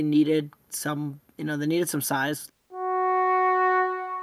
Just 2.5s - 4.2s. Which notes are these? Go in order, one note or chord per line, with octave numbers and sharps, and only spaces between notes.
F#4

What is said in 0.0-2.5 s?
needed some you know they needed some size.